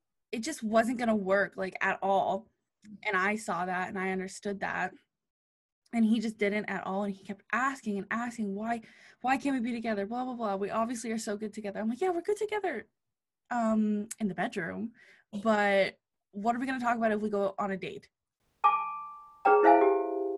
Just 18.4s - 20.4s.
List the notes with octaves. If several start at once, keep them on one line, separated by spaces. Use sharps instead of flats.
G#5 A5 D6
D#4 G#4 B4 C#5 G5 A#5
E4 C5 E5 F5 G#5
G4